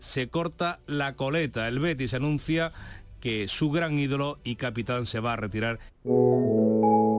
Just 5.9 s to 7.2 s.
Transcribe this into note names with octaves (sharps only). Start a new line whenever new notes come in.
B2 G#4
E5
A2
B4
G#5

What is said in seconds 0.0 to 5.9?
se corta la coleta. El Betis anuncia que su gran ídolo y capitán se va a retirar